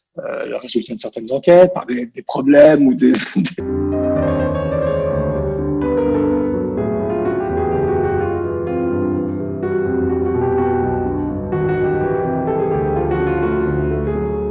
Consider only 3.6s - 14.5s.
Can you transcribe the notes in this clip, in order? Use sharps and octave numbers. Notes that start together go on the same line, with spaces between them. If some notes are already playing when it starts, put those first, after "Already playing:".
Already playing: F2 G3
D3
C4 D#5
D#5
D#2 D5
C5
C#5
E3 C5
C#5
C#3
D5
C5
G#3 C#5
D2
G3
D3
B3 B4
A#4
G2
A4
B3
F#3
A2 G#4
A2
F4
C#3 F#4
G4
E2
G#4
F#1 G4
F#4
F#1
F#4
G#3 F4
E3
C4 F4
G2
E3
C3
G3 F#4
F2
G3 F#4
F#4
B2
G4
B3 F#4
B1
D3
G2
G#1 F#4
F#4
G#1
G4
E3 G4
C3
G3 A4
G#4
D2 G4
F3 F4
F#4
C#3
F4
A3 F#4
D2
A3
G#4
F#3